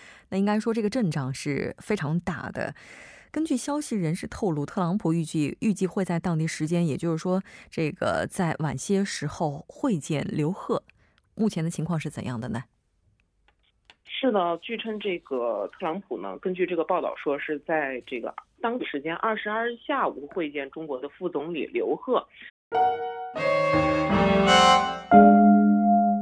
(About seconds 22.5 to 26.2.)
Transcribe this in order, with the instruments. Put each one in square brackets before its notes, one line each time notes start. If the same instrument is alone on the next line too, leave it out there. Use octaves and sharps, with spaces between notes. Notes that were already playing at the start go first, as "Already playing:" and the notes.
[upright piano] A#4 F#5
[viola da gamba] D#3 C5 C#5 [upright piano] D#5
[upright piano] D#2
[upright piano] C2 F2 [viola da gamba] G3 A3 A4
[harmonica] C4 F#5
[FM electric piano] G#3 D4 F5